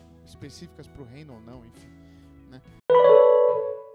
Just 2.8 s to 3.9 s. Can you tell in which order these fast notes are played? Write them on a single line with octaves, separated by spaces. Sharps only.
B4 B5 D5 C#5 A4